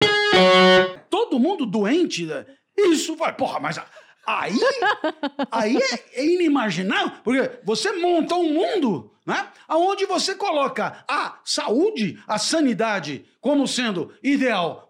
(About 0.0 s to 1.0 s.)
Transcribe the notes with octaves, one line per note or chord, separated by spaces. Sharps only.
G#4
F#4 C#5